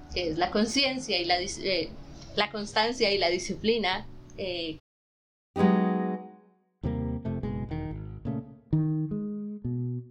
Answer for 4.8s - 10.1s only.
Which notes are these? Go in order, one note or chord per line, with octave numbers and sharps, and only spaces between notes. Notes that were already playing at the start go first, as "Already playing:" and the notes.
F#3 G#3 B3 D#4 G4
D#2 C3 G3 A#3
F1 F2 C3 A3
F#1 B2 G#3
E1 D#3
G#1
A#2 C#3 A3
D#3
G#3
B2